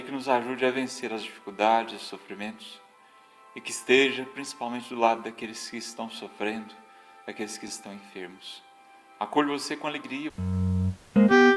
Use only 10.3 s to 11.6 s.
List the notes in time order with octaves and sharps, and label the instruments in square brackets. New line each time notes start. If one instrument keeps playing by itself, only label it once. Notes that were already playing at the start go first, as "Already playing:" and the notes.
[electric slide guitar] F#2
G#3 A#3 C5
[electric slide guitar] B3 [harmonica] G4